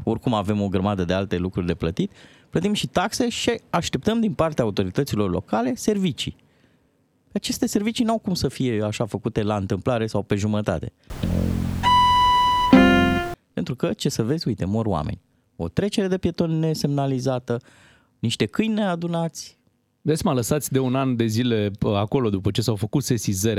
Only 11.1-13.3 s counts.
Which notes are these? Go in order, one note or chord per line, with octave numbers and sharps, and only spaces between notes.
F1
B5
F1 G3 C4 F4